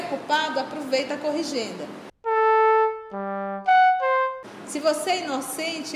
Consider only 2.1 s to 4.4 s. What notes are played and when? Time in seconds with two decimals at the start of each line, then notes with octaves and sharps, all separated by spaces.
2.26 A4
3.13 G3
3.67 F#5
4.02 C5